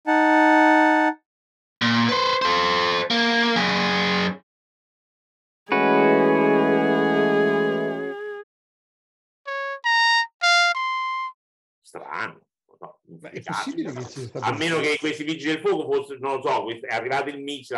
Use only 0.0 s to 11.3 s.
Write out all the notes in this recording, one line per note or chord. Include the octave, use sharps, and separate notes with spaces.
D#4 F#5 A5
A#2
B4 C5
A4 C5
A#3
F#2 G#4
E3 G#3 A3 C#4 F#4 G#4 B4
C#5
A#5
F5
C6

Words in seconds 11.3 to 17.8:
strani. No, a meno che questi vigili del fuoco fossero, non lo so, è arrivato il missile,